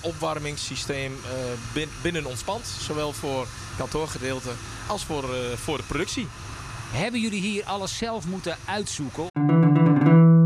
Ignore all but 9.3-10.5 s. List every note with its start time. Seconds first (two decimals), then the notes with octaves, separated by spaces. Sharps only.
9.36 D3
9.49 E3
9.63 D3
9.76 E3
9.86 D3
9.96 C3
10.01 D3
10.06 E3